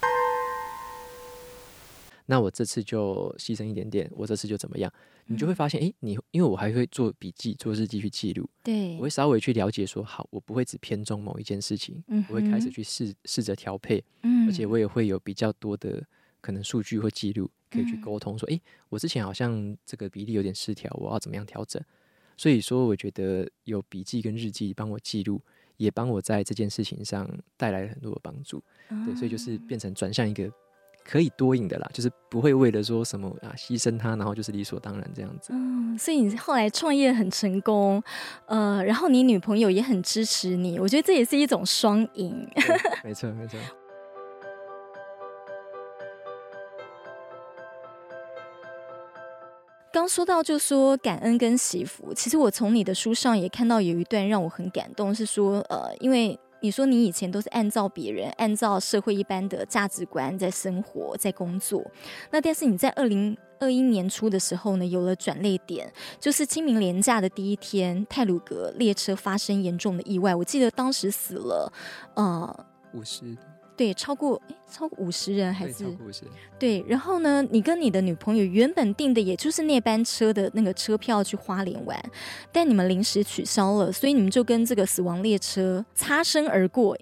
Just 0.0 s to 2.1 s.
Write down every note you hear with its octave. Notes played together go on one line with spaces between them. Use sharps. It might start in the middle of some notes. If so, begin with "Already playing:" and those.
B4 A5 A#5 C6 G6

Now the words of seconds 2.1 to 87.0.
那我这次就牺牲一点点，我这次就怎么样？你就会发现，诶，你因为我还会做笔记、做日记去记录，对，我会稍微去了解说，好，我不会只偏重某一件事情，我会开始去试试着调配，嗯、而且我也会有比较多的可能数据或记录可以去沟通，说，诶，我之前好像这个比例有点失调，我要怎么样调整？所以说，我觉得有笔记跟日记帮我记录。也帮我在这件事情上带来了很多的帮助，嗯、对，所以就是变成转向一个可以多赢的啦，就是不会为了说什么啊牺牲他，然后就是理所当然这样子。嗯，所以你后来创业很成功，呃，然后你女朋友也很支持你，我觉得这也是一种双赢。没错，没错。刚说到就说感恩跟惜福，其实我从你的书上也看到有一段让我很感动，是说呃，因为你说你以前都是按照别人、按照社会一般的价值观在生活、在工作，那但是你在二零二一年初的时候呢，有了转捩点，就是清明连假的第一天，泰鲁阁列车发生严重的意外，我记得当时死了呃五十。对，超过哎，超过五十人还是？超过五十人。对，然后呢，你跟你的女朋友原本订的也就是那班车的那个车票去花莲玩，但你们临时取消了，所以你们就跟这个死亡列车擦身而过。